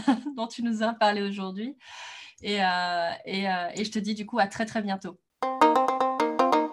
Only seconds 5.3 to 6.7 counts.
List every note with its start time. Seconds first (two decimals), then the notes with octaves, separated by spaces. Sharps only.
5.43 C4
5.61 A#3 D#4
5.76 C4
5.88 C4
6.00 C4
6.20 A#3 D#4
6.39 C4 F4
6.52 A#3 D#4